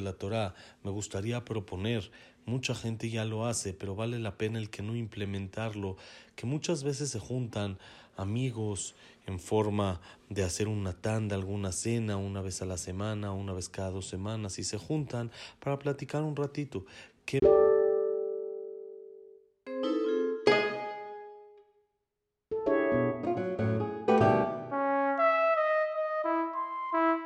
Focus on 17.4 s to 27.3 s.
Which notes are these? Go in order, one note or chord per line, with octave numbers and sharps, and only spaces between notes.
G4 A4 D5
C4 G#4 C5
D#4 E4 A4 B4
C4 F4 G#4
G#4 D#5
A4
D4 E4 G4 G#4 C#5 E5
B2 B3
D#4 F4
F#3
F#2 A2 F#3
G#4
A3 F#4 G4 A4 B4
D2 B2 D#3 G3 G4 E5
C#4
E5
D#5
D#5
E4
C6
E4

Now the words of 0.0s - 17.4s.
la Torah, me gustaría proponer Mucha gente ya lo hace, pero vale la pena el que no implementarlo, que muchas veces se juntan amigos en forma de hacer una tanda, alguna cena, una vez a la semana, una vez cada dos semanas, y se juntan para platicar un ratito. ¿Qué